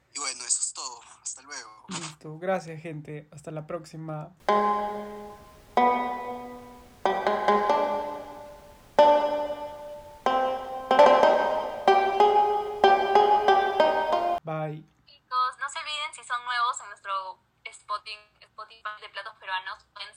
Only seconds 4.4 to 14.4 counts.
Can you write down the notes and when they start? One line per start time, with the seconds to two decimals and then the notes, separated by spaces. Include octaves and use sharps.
4.49 G#3
5.77 B3
7.05 G3
7.27 G#3
7.48 G#3
7.69 D4
8.99 D4
10.26 C4
10.91 C4
10.99 D4
11.06 C4
11.23 D#4
11.88 G4
12.20 G#4
12.84 G4
13.15 G#4
13.48 G4
13.80 D#4
14.12 F4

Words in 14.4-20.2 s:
Bye. chicos. No se olviden, si son nuevos en nuestro Spotify, Spotify de platos peruanos, pueden